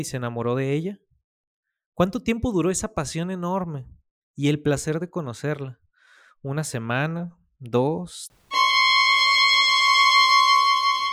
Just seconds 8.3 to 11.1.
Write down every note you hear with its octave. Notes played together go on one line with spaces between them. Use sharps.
C6 C#6